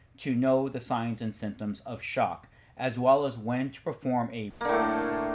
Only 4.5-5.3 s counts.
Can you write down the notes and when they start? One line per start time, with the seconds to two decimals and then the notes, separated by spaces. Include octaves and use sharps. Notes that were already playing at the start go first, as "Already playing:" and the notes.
4.61 A#3
4.65 D3
4.69 A2
4.73 A3